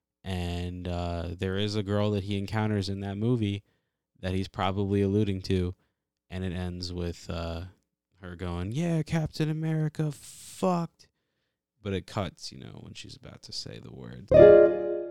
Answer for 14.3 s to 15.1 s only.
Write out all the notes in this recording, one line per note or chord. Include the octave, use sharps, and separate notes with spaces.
F4 G#4 C5 D5 D#5